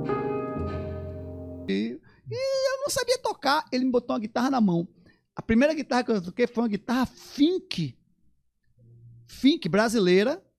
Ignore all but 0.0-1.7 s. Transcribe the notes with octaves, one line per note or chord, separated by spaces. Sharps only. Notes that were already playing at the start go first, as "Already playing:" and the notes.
Already playing: C3 D#3 A#3 C#4
G#4
F2 C3 D#3 G#3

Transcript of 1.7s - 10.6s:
E eu não sabia tocar. Ele me botou uma guitarra na mão. A primeira guitarra que eu toquei foi uma guitarra Fink. Fink brasileira.